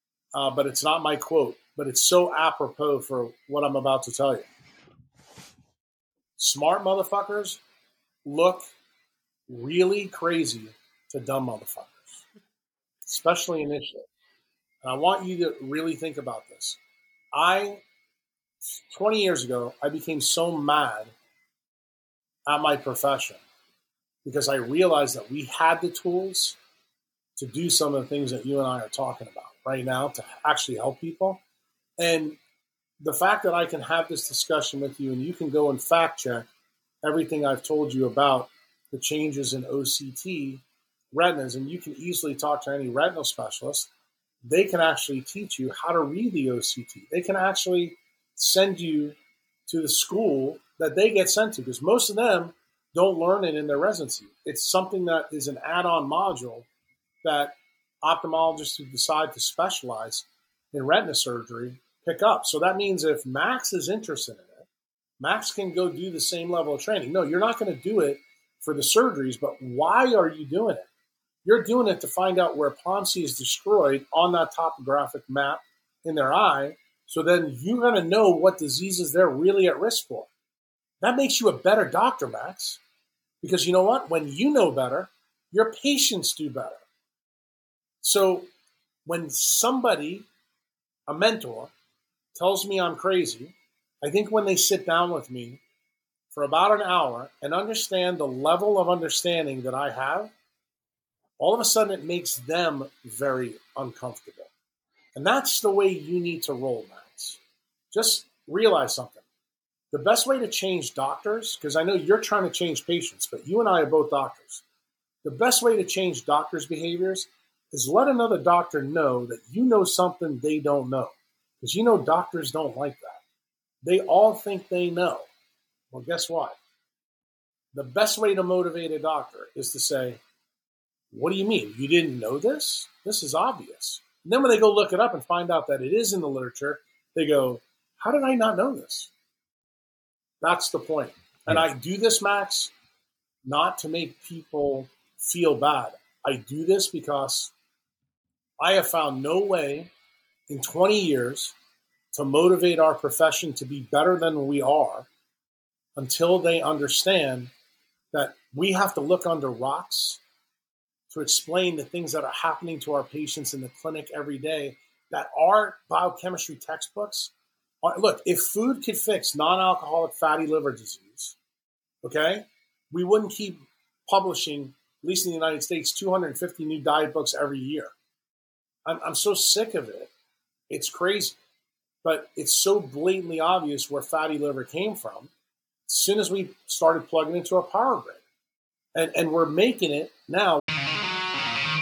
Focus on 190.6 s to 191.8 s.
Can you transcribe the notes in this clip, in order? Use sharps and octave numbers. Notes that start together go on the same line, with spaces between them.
D#3
C#3
D#3
G#3
F#3
C#3
D#3
A#2
C#3
D#3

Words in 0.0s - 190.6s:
Uh, but it's not my quote, but it's so apropos for what I'm about to tell you. Smart motherfuckers look really crazy to dumb motherfuckers, especially initially. And I want you to really think about this. I, 20 years ago, I became so mad at my profession because I realized that we had the tools to do some of the things that you and I are talking about right now to actually help people. And the fact that I can have this discussion with you and you can go and fact check everything I've told you about the changes in OCT retinas, and you can easily talk to any retinal specialist. They can actually teach you how to read the OCT. They can actually send you to the school that they get sent to because most of them don't learn it in their residency. It's something that is an add-on module that ophthalmologists who decide to specialize in retina surgery pick up. So that means if Max is interested in it, Max can go do the same level of training. No, you're not going to do it for the surgeries, but why are you doing it? You're doing it to find out where POMC is destroyed on that topographic map in their eye. So then you're going to know what diseases they're really at risk for. That makes you a better doctor, Max. Because you know what? When you know better, your patients do better. So when somebody, a mentor, tells me I'm crazy, I think when they sit down with me for about an hour and understand the level of understanding that I have, all of a sudden it makes them very uncomfortable. And that's the way you need to roll, Max. Just realize something. The best way to change doctors, because I know you're trying to change patients, but you and I are both doctors. The best way to change doctors' behaviors is let another doctor know that you know something they don't know. Because you know doctors don't like that. They all think they know. Well, guess what? The best way to motivate a doctor is to say, What do you mean? You didn't know this? This is obvious. And then when they go look it up and find out that it is in the literature, they go, How did I not know this? That's the point. And I do this, Max, not to make people feel bad. I do this because I have found no way in 20 years to motivate our profession to be better than we are until they understand that we have to look under rocks to explain the things that are happening to our patients in the clinic every day that our biochemistry textbooks. Are, look if food could fix non-alcoholic fatty liver disease okay we wouldn't keep publishing at least in the united states 250 new diet books every year. I'm, I'm so sick of it it's crazy but it's so blatantly obvious where fatty liver came from as soon as we started plugging into a power grid. And, and we're making it now.